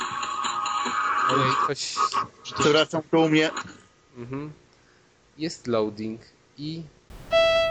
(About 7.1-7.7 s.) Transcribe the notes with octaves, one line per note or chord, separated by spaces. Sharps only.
E5